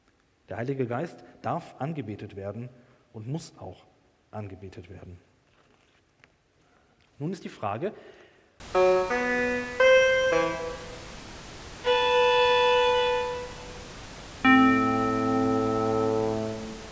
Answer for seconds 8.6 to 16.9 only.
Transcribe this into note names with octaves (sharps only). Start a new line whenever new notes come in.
F#3
B3
C5
E3
B4 A5
A2 C4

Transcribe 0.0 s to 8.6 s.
Der Heilige Geist darf angebetet werden und muss auch angebetet werden. Nun ist die Frage,